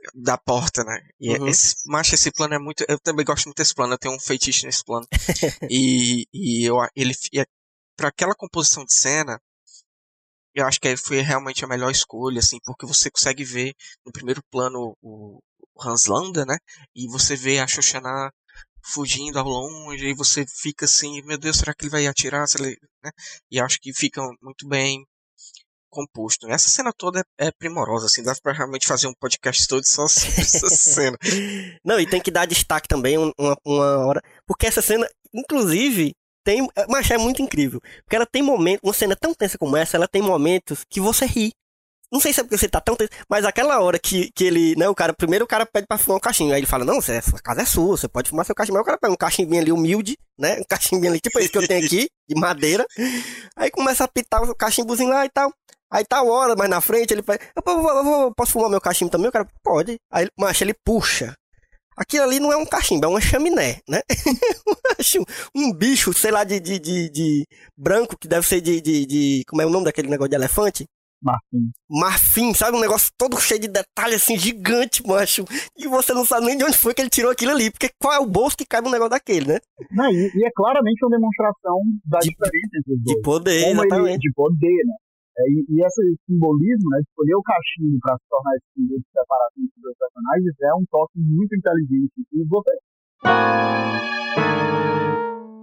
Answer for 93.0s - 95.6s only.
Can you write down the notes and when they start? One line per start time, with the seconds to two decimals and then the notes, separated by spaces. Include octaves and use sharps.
93.25 A2 A#3 C4 F#4 D5 F#5 G#5
94.37 G#2 D3 D#3 A3 A#4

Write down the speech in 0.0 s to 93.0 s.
da porta, né? E Uhum. esse, macho, esse plano é muito. Eu também gosto muito desse plano, eu tenho um feitiço nesse plano. e, e eu, ele, e pra aquela composição de cena, eu acho que foi realmente a melhor escolha, assim, porque você consegue ver no primeiro plano o, Hans Landa, né? E você vê a Shoshana fugindo ao longe, e você fica assim, meu Deus, será que ele vai atirar? Ele, né? E acho que fica muito bem composto. Essa cena toda é, é primorosa, assim, dá pra realmente fazer um podcast todo só sobre essa cena. Não, e tem que dar destaque também um- uma, uma hora. Porque essa cena, inclusive, tem. Mas é muito incrível. Porque ela tem momentos. Uma cena tão tensa como essa, ela tem momentos que você ri. Não sei se é porque você tá tão mas aquela hora que, que ele, né, o cara, primeiro o cara pede pra fumar um cachimbo, aí ele fala, não, essa casa é sua, você pode fumar seu cachimbo, aí o cara pega um cachimbinho ali humilde, né, um cachimbinho ali, tipo esse que eu tenho aqui, de madeira, aí começa a pitar o cachimbozinho lá e tal, aí tá a hora, mais na frente, ele pede, eu, vou- eu vou- posso fumar meu cachimbo também? O cara, pode, aí, macho, ele puxa, aquilo ali não é um cachimbo, é uma chaminé, né, um bicho, sei lá, de, de, de, de branco, que deve ser de, de, de, como é o nome daquele negócio de elefante? Martim. marfim, sabe? Um negócio todo cheio de detalhe, assim, gigante, macho. E você não sabe nem de onde foi que ele tirou aquilo ali. Porque qual é o bolso que cabe um negócio daquele, né? Não, e, e é claramente uma demonstração da De- diferença entre os De dois. poder, Como ele, exatamente. de poder, né? É, e, e esse simbolismo, né, de escolher o cachimbo para se tornar esse símbolo de separação entre os dois personagens é um toque muito inteligente. E você